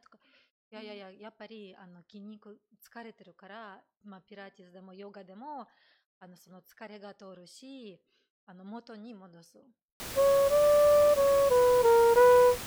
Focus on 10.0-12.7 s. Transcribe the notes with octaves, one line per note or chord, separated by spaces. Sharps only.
C#5
D5
C#5
B4
A#4
B4